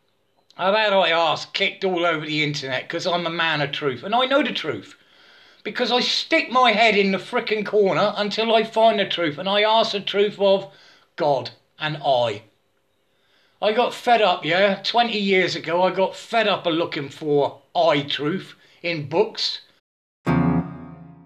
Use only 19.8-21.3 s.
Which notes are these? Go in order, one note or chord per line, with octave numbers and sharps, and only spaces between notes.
E2 C#3 F3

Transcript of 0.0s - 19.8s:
I've had my ass kicked all over the internet because I'm a man of truth, and I know the truth because I stick my head in the frickin' corner until I find the truth, and I ask the truth of God and I. I got fed up, yeah. 20 years ago, I got fed up of looking for I truth in books